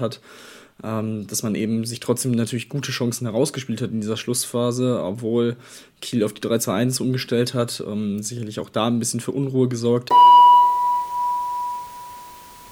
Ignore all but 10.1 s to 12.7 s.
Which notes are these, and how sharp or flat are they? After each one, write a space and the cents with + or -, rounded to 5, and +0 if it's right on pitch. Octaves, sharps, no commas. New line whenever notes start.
B5 -15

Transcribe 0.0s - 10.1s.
hat ähm, dass man eben sich trotzdem natürlich gute Chancen herausgespielt hat in dieser Schlussphase, obwohl Kiel auf die 3-2-1 umgestellt hat, ähm, sicherlich auch da ein bisschen für Unruhe gesorgt